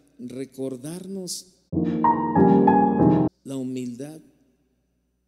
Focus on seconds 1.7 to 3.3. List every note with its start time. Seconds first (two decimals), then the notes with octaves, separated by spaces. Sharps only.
1.72 F2 D#3 A#3 D#4
2.04 A#5
2.35 F2 C#3 G3 A#3 C#4 G#5
2.67 G#5
2.98 F2 C3 D#3 G#3 C4